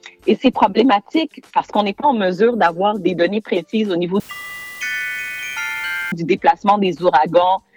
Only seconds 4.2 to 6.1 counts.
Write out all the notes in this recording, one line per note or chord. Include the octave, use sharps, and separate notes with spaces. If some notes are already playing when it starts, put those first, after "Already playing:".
D6 B6 F7
F#6 A6 B6 C#7 D#7 G7
D#7
D7 G7
A5 F6 A6 C7 F7
F6 G6 F#7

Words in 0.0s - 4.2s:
Et c'est problématique parce qu'on n'est pas en mesure d'avoir des données précises au niveau